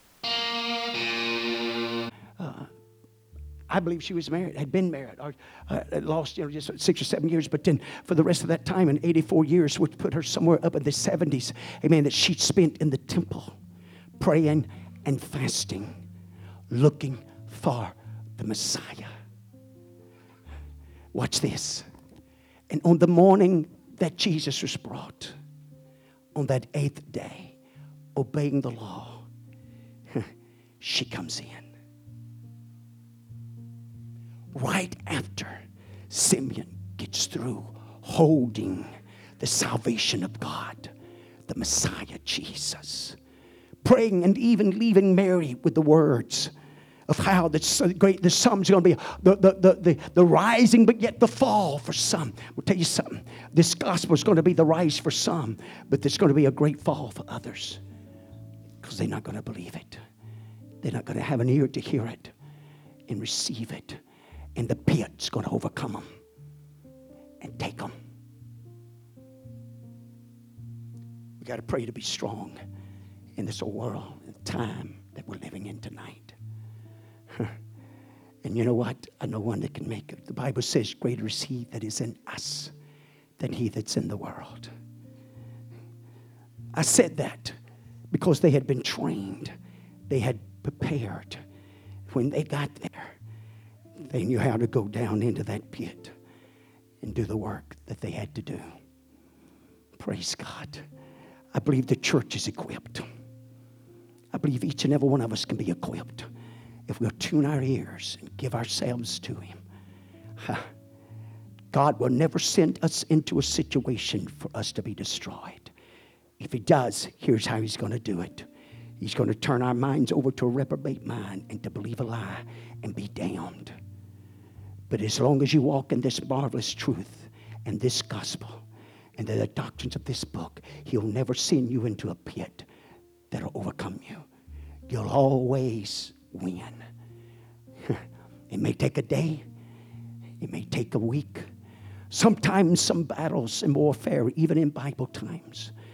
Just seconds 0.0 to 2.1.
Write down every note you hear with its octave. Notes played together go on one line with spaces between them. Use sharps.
A#3
A#2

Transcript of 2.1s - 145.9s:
uh, I believe she was married, had been married, or uh, lost, you know, just six or seven years. But then for the rest of that time, in 84 years, would put her somewhere up in the 70s, amen, that she spent in the temple praying and fasting, looking for the Messiah. Watch this. And on the morning that Jesus was brought, on that eighth day, obeying the law, she comes in right after Simeon gets through holding the salvation of God, the Messiah Jesus, praying and even leaving Mary with the words of how the great the sum's going to be the, the, the, the, the rising but yet the fall for some. We'll tell you something. This gospel is going to be the rise for some, but there's going to be a great fall for others because they're not going to believe it. They're not going to have an ear to hear it and receive it. And the pit's going to overcome them and take them. We got to pray to be strong in this old world and time that we're living in tonight. and you know what? I know one that can make it. The Bible says, Greater is He that is in us than He that's in the world. I said that because they had been trained, they had prepared. When they got there, they knew how to go down into that pit and do the work that they had to do. Praise God. I believe the church is equipped. I believe each and every one of us can be equipped if we'll tune our ears and give ourselves to Him. God will never send us into a situation for us to be destroyed. If He does, here's how He's going to do it He's going to turn our minds over to a reprobate mind and to believe a lie and be damned. But as long as you walk in this marvelous truth and this gospel, and the doctrines of this book, He'll never send you into a pit that'll overcome you. You'll always win. it may take a day, it may take a week. Sometimes some battles and warfare, even in Bible times,